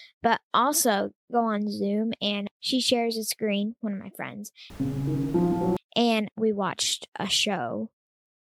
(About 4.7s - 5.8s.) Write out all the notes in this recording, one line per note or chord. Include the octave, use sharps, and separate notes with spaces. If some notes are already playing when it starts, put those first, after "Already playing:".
C#3
D#3
F3
F3
F#3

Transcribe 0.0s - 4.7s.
But also go on Zoom and she shares a screen, one of my friends,